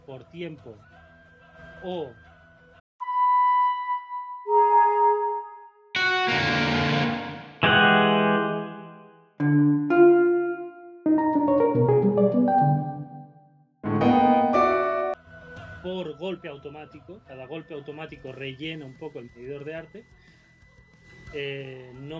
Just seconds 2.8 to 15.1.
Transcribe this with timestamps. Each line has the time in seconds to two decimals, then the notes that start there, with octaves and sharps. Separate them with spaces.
3.00 B5
4.47 G#4 A#5
5.96 F#4
6.28 D3 A#3
7.63 E3 G#3 G4 G#4 F#5
9.40 D3
9.90 F4
11.06 D#4
11.18 A#5
11.35 D4
11.48 C#5
11.60 A#4
11.75 B2
11.89 G#4
12.03 G3
12.18 D5
12.34 B3
12.48 G5
12.62 D3
13.84 A2 D3 G#3
14.01 A#3 B3 D#5 G5
14.53 F#4 D5 E5 D6